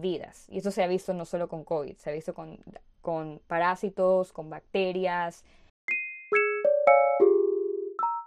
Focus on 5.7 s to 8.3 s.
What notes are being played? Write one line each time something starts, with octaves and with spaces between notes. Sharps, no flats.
C7 D#7
G#4 E6 G#6 C#7 E7
C#5 D5
C#5 D5 F5 G#5 E6 C#7
F4 G4 G#4
A#5 E6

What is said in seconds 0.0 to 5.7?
vidas. Y eso se ha visto no solo con COVID, se ha visto con, con parásitos, con bacterias,